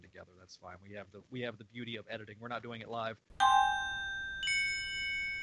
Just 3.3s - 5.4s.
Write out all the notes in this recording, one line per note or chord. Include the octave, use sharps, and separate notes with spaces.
G5 G#5 C6 G6
C#7 F#7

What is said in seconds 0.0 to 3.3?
together. That's fine. We have the we have the beauty of editing. We're not doing it live.